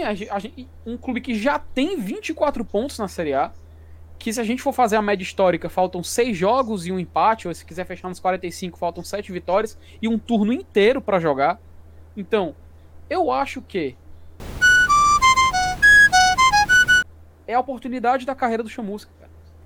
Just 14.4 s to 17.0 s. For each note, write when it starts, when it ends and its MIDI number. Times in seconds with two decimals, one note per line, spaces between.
14.62 14.87 90
14.89 15.17 86
15.21 15.34 84
15.36 15.51 84
15.53 15.72 78
15.83 16.06 92
16.12 16.33 78
16.37 16.51 84
16.52 16.63 80
16.69 16.82 90
16.88 16.99 90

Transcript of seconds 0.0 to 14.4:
A, a, um clube que já tem 24 pontos na Série A. Que se a gente for fazer a média histórica, faltam 6 jogos e um empate, ou se quiser fechar nos 45, faltam 7 vitórias e um turno inteiro para jogar. Então, eu acho que